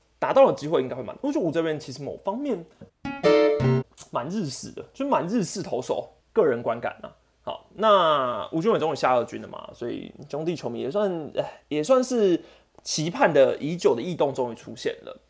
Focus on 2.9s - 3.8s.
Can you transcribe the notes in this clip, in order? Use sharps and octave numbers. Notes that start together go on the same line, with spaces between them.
C#4
D#4 F4 A4 D5 D#5 F5
C3 A#3 G4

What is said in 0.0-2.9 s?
达到的机会应该会蛮。我觉得吴哲源其实某方面